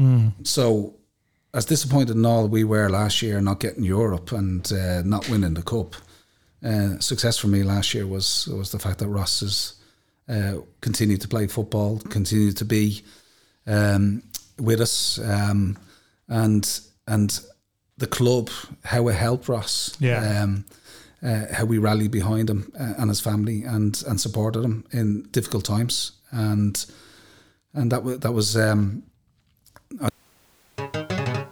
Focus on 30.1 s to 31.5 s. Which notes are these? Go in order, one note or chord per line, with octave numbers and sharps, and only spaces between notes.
C#3
D#3
F#3
C#3
B2
C#3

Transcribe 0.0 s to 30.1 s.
So, as disappointed in all we were last year, not getting Europe and uh, not winning the cup, uh, success for me last year was was the fact that Ross has uh, continued to play football, continued to be um, with us, um, and and the club how it helped Ross. Yeah. Um, uh, how we rallied behind him uh, and his family and and supported him in difficult times and and that was that was um, I